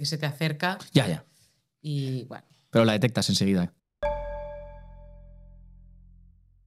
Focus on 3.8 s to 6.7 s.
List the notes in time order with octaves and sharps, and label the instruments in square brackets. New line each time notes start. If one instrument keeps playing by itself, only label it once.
[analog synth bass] F1 [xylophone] D5 A5